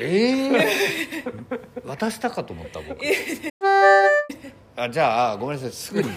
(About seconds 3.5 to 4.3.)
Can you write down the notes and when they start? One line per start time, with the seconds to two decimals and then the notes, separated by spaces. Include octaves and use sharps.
3.63 G4
3.83 D5
4.03 D5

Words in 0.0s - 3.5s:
ええ渡したかと思った僕